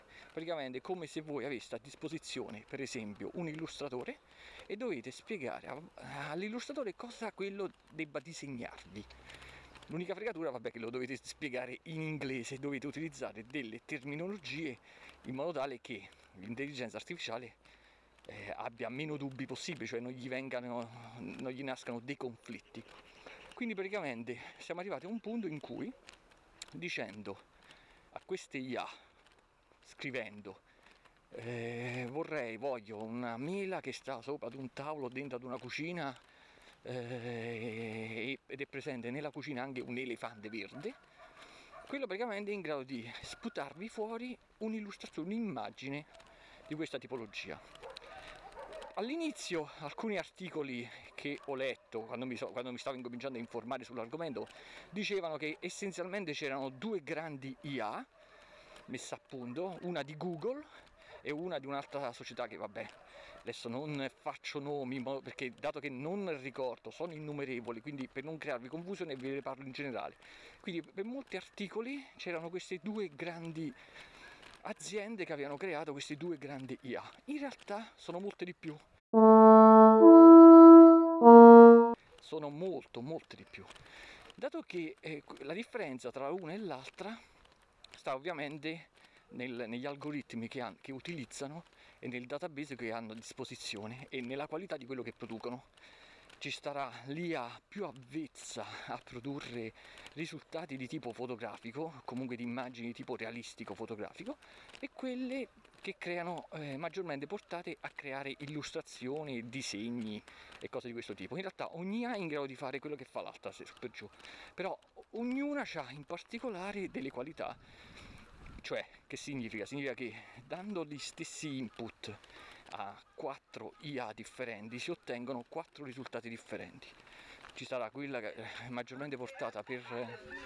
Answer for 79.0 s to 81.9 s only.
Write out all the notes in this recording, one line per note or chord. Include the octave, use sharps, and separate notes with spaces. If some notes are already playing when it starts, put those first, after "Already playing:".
A3
E4
A#3